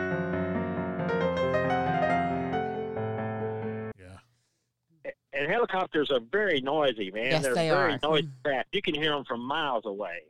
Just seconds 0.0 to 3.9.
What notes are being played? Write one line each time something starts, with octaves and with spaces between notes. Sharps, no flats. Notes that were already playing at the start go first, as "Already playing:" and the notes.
Already playing: F#2 F#4
F3
F#2
A#3
F#2
F3
A#4
F2 C5
C5
C3
D#5
F2
F#5
F3 F#5
F5
D#5
F2 F5
C3
A3 F#5
A3
A2
A2
A3
A3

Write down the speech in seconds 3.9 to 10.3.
Yeah. And helicopters are very noisy, man. Yes, They're they very are. noisy hmm. craft. You can hear them from miles away.